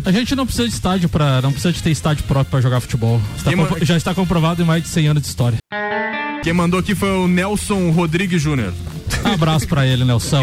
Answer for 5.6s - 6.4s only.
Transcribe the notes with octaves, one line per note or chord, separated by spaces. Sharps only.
G#3
A3
D4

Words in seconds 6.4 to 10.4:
Quem mandou aqui foi o Nelson Rodrigues Júnior. Abraço pra ele, Nelson.